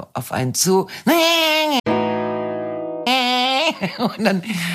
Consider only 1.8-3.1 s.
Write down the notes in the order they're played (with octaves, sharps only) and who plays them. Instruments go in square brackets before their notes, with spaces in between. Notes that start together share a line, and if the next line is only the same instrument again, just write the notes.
[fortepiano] A2 [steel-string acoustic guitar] E3 D#4 F#4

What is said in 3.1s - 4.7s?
Und dann